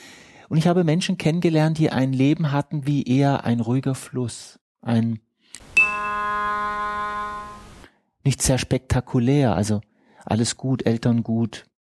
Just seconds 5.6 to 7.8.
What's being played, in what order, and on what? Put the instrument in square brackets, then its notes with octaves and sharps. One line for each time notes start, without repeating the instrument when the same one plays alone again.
[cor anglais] G#3 [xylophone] E7